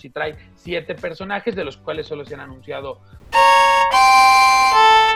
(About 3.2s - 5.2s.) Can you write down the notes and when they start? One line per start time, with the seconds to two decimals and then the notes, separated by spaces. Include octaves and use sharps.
3.33 C#5 A#5
3.92 G5 C6
4.73 A4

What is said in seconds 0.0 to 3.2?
y trae siete personajes de los cuales solo se han anunciado